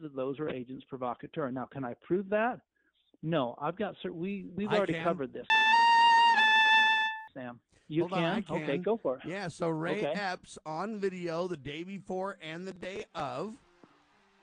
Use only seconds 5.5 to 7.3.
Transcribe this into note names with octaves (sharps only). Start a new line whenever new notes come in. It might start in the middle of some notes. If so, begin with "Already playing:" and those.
Already playing: A5
A#5
A5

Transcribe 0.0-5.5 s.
that those were agents provocateur. Now, can I prove that? No, I've got. cer- We we've I already can. covered this,